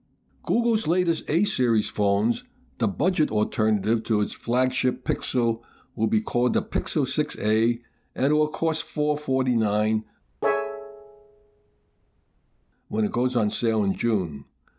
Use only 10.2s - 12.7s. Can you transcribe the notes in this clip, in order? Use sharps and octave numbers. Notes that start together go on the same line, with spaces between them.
G#4 A4 C#5 E5 G#5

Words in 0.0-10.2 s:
Google's latest A series phones, the budget alternative to its flagship Pixel, will be called the Pixel 6a and will cost 449